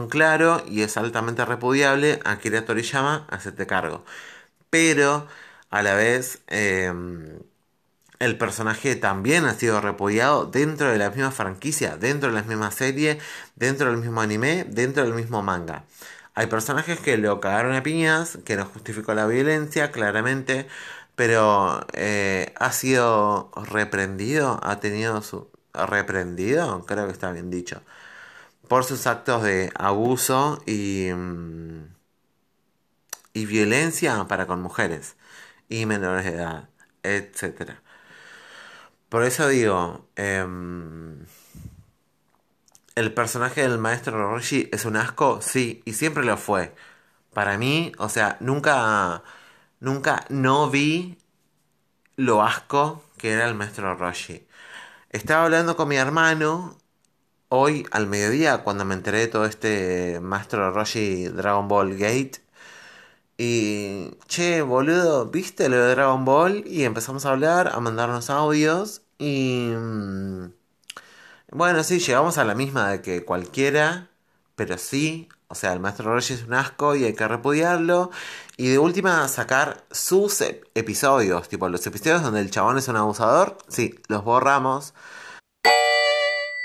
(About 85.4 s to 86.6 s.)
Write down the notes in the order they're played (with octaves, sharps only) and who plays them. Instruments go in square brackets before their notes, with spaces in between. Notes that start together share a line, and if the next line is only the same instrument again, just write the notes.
[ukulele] A#4 F#5 G#5 [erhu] D5 [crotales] B6